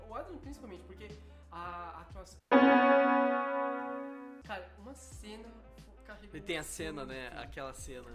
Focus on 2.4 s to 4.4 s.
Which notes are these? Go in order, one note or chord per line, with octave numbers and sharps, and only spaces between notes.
B3 C#4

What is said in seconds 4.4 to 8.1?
Cara, uma cena carregou. E tem a cena, né? Aquela cena.